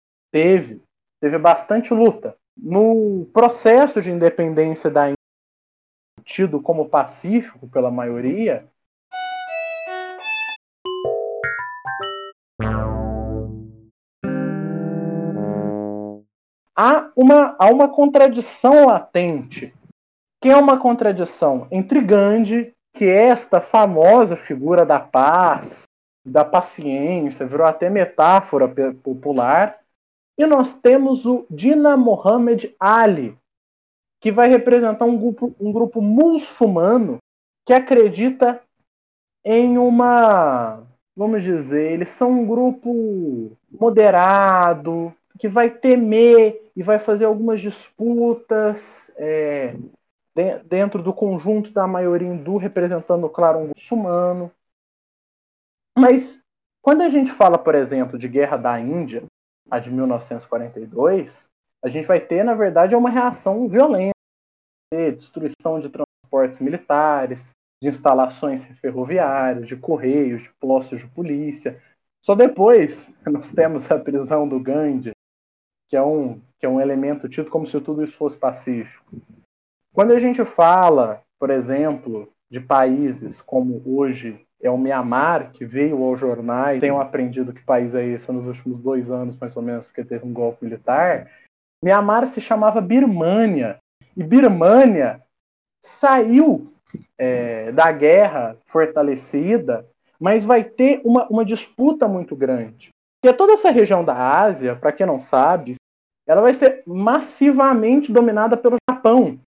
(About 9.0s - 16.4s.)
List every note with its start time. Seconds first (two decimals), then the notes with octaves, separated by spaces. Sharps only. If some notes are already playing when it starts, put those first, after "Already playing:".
9.13 F#5
9.49 E5
9.87 F#4
10.21 A5
10.85 F#4 C6 F#7
11.04 G#4 A#4 C5 D#5 E5 F#5
11.44 F6 F#6 G#6 A#6 C7 C#7
11.59 B5 A6
11.85 G5 A#5 C6 G6 A6
12.00 G4 D5 E6 A#6 F#7
12.59 C2 A2
14.24 D#3 G3 C4
14.62 E3
15.34 G#2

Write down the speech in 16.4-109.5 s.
há uma, há uma contradição latente. Que é uma contradição entre Gandhi, que é esta famosa figura da paz, da paciência, virou até metáfora popular, e nós temos o Dina Mohamed Ali, que vai representar um grupo, um grupo muçulmano que acredita em uma, vamos dizer, eles são um grupo moderado, que vai temer e vai fazer algumas disputas é, de, dentro do conjunto da maioria hindu, representando, claro, um muçulmano. Mas quando a gente fala, por exemplo, de Guerra da Índia, a de 1942, a gente vai ter, na verdade, uma reação violenta, destruição de transportes militares, de instalações ferroviárias, de correios, de postos de polícia. Só depois nós temos a prisão do Gandhi, que é um, que é um elemento tido como se tudo isso fosse pacífico. Quando a gente fala, por exemplo, de países como hoje é o Mianmar, que veio aos jornais, tenham aprendido que país é esse nos últimos dois anos, mais ou menos, porque teve um golpe militar. Mianmar se chamava Birmânia. E Birmânia saiu é, da guerra fortalecida, mas vai ter uma, uma disputa muito grande. Porque toda essa região da Ásia, para quem não sabe, ela vai ser massivamente dominada pelo Japão.